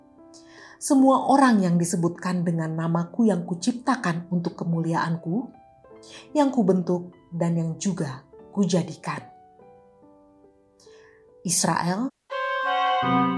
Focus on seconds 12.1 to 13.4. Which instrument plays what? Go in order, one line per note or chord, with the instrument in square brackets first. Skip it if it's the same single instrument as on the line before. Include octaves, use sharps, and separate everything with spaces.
[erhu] C5 [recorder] C#5
[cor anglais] C#4 [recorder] F#5
[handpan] C3 F#3 C4 [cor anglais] B3